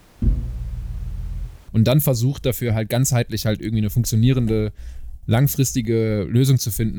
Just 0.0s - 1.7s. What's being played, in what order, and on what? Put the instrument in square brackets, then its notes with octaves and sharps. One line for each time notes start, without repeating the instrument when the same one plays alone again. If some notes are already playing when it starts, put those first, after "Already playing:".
[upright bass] E1 A#1